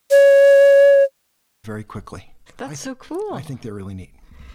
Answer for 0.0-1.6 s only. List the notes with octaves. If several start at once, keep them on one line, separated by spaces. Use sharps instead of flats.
C#5